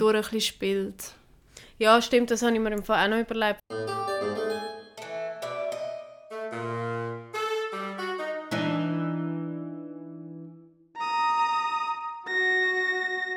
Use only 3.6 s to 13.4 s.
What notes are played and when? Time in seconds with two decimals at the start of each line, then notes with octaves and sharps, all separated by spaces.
3.70 A2
3.87 G4
4.08 D5
4.21 G#2
4.36 A3
4.50 G#5
4.97 E3 A3
5.42 B2 D5 E5
5.72 D#5
6.31 A3
6.52 A#2
7.34 A4
7.73 G3
7.99 F#4
8.19 D#4
8.51 E3 D4 D#4
10.96 A#5 D#6
12.26 F#4 A#6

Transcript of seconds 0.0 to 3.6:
durch ein spielt. Ja, stimmt, das habe ich mir im Fall auch noch überlegt.